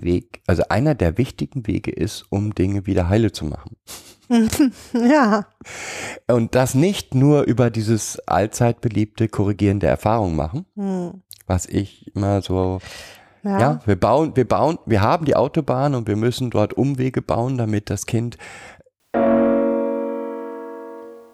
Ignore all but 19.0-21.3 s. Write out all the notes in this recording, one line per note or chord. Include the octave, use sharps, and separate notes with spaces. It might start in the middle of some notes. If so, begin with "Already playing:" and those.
A#3 C#4 E4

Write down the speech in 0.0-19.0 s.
Weg, also einer der wichtigen Wege ist, um Dinge wieder heile zu machen. ja. Und das nicht nur über dieses allzeit beliebte korrigierende Erfahrung machen, Hm. was ich immer so, Ja. ja, wir bauen, wir bauen, wir haben die Autobahn und wir müssen dort Umwege bauen, damit das Kind